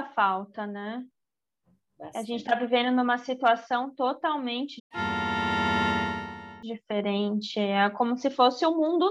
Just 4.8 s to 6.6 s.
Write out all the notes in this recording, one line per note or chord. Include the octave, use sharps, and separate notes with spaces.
E2 G2 A#3 F4 A4 A#5